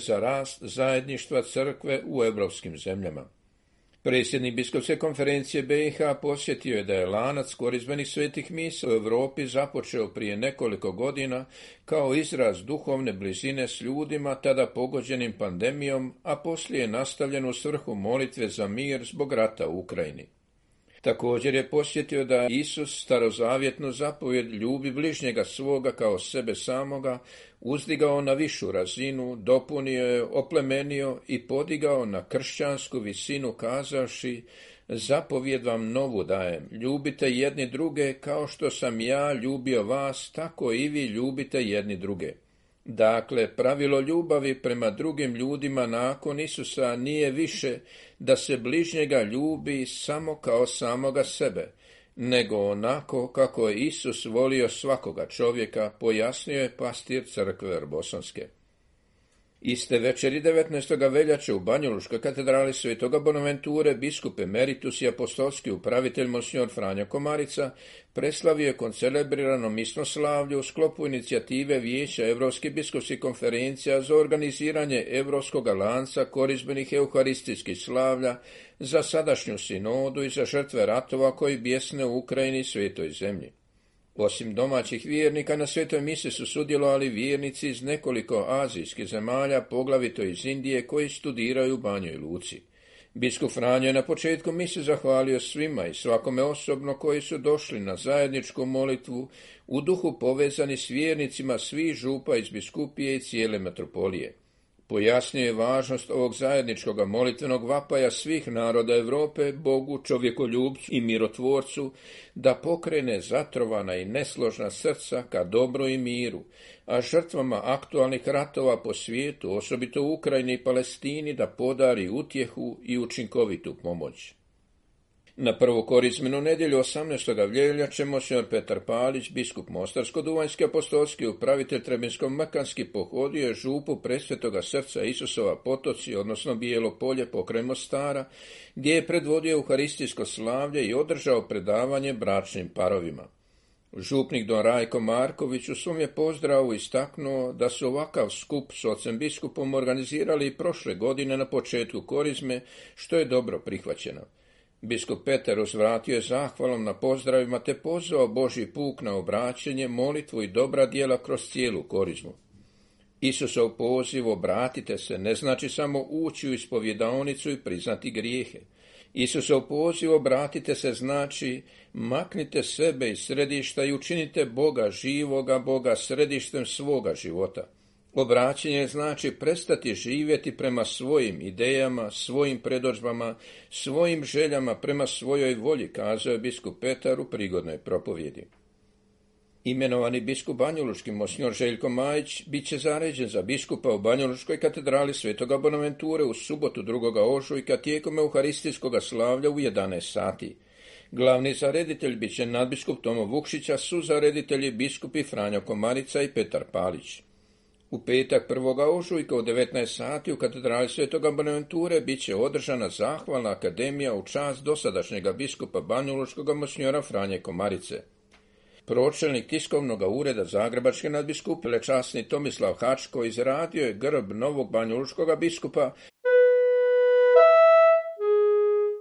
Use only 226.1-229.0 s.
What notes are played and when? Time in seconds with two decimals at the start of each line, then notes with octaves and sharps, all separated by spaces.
226.25 B4
227.36 E5
228.19 G#4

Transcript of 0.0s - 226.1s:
za rast zajedništva crkve u evropskim zemljama. Predsjednik biskupske konferencije BiH posjetio je da je lanac korizmenih svetih misa u Europi započeo prije nekoliko godina kao izraz duhovne blizine s ljudima tada pogođenim pandemijom, a poslije je nastavljen u svrhu molitve za mir zbog rata u Ukrajini. Također je posjetio da Isus starozavjetnu zapovjed ljubi bližnjega svoga kao sebe samoga, uzdigao na višu razinu, dopunio je, oplemenio i podigao na kršćansku visinu kazavši zapovjed vam novu dajem, ljubite jedni druge kao što sam ja ljubio vas, tako i vi ljubite jedni druge. Dakle, pravilo ljubavi prema drugim ljudima nakon Isusa nije više da se bližnjega ljubi samo kao samoga sebe, nego onako kako je Isus volio svakoga čovjeka, pojasnio je pastir crkve Bosanske. Iste večeri 19. veljače u Banjoluškoj katedrali Svetoga Bonaventure biskup emeritus i apostolski upravitelj Monsignor Franjo Komarica preslavio je koncelebrirano misnoslavlje u sklopu inicijative Vijeća Evropskih biskupskih konferencija za organiziranje Evropskog lanca korizbenih euharistijskih slavlja za sadašnju sinodu i za žrtve ratova koji bjesne u Ukrajini i svetoj zemlji. Osim domaćih vjernika na svetoj mise su sudjelovali vjernici iz nekoliko azijskih zemalja, poglavito iz Indije, koji studiraju u Banjoj Luci. Biskup Franjo je na početku mise zahvalio svima i svakome osobno koji su došli na zajedničku molitvu u duhu povezani s vjernicima svih župa iz biskupije i cijele metropolije. Pojasnio je važnost ovog zajedničkog molitvenog vapaja svih naroda Europe, Bogu, čovjekoljubcu i mirotvorcu, da pokrene zatrovana i nesložna srca ka dobru i miru, a žrtvama aktualnih ratova po svijetu, osobito u Ukrajini i Palestini, da podari utjehu i učinkovitu pomoć. Na prvu korizmenu nedjelju 18. veljače monsignor Petar Palić, biskup Mostarsko-Duvanjski apostolski upravitelj Trebinsko-Makanski pohodio je župu presvetoga srca Isusova potoci, odnosno Bijelo polje pokraj Mostara, gdje je predvodio Euharistijsko slavlje i održao predavanje bračnim parovima. Župnik Don Rajko Marković u svom je pozdravu istaknuo da su ovakav skup s ocem biskupom organizirali i prošle godine na početku korizme, što je dobro prihvaćeno. Biskup Peter uzvratio je zahvalom na pozdravima te pozvao Boži puk na obraćenje, molitvu i dobra djela kroz cijelu korizmu. Isusov poziv obratite se ne znači samo ući u ispovjedaonicu i priznati grijehe. Isusov poziv obratite se znači maknite sebe iz središta i učinite Boga živoga, Boga središtem svoga života. Obraćenje znači prestati živjeti prema svojim idejama, svojim predođbama, svojim željama, prema svojoj volji, kazao je biskup Petar u prigodnoj propovjedi. Imenovani biskup Banjoluški Mosnjor Željko Majić bit će zaređen za biskupa u Banjoluškoj katedrali Svetoga Bonaventure u subotu 2. ožujka tijekom Euharistijskog slavlja u 11 sati. Glavni zareditelj bit će nadbiskup Tomo Vukšića, su zareditelji biskupi Franjo Komarica i Petar Palić. U petak 1. ožujka u 19 sati u katedrali Svetoga Bonaventure bit će održana zahvalna akademija u čast dosadašnjega biskupa Banjuloškog mosnjora Franje Komarice. Pročelnik tiskovnog ureda Zagrebačke nadbiskupile časni Tomislav Hačko izradio je grb novog banjuškog biskupa